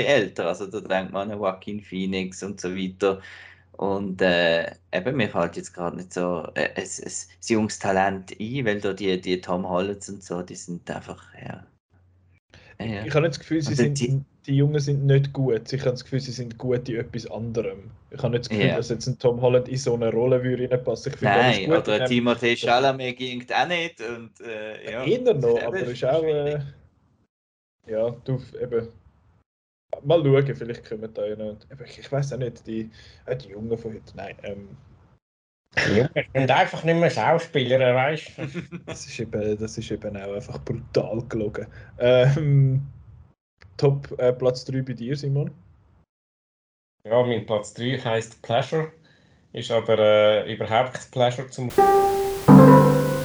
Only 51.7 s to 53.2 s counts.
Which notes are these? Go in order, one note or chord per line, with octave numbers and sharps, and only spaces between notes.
G4
D3 G3 C4 B4
C5
B4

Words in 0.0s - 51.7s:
älter. Also da denkt man an Joaquin Phoenix und so weiter. Und äh, eben, mir fällt jetzt gerade nicht so äh, ein, ein, junges Talent ein, weil da die, die Tom Hollands und so, die sind einfach, ja. Ja, ja. Ich habe nicht das Gefühl, sie Also sind, die- die Jungen sind nicht gut. Ich habe das Gefühl, sie sind gut in etwas anderem. Ich habe nicht das Gefühl, Ja. dass jetzt ein Tom Holland in so eine Rolle würde reinpassen. Ich Nein, gut oder in dem- Timothée Chalamet ging auch nicht. Und, äh, ja. Eher noch, aber ist auch. Äh, ja, du, eben. Mal schauen, vielleicht kommen da ja noch. Ich ich weiß auch nicht, die, äh, die Jungen von heute. Nein, ähm, sind einfach nicht mehr Schauspieler, weißt du? das, ist eben, das ist eben auch einfach brutal gelogen. Ähm, Top äh, Platz 3 bei dir, Simon. Ja, mein Platz 3 heisst Pleasure, ist aber äh, überhaupt kein Pleasure zum